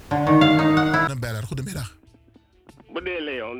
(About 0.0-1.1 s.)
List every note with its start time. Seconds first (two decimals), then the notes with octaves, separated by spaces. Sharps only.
0.11 D3
0.27 D#3
0.41 F5
0.59 D#4
0.77 F#5
0.94 E4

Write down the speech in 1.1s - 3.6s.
een beller. Goedemiddag. Meneer Leon,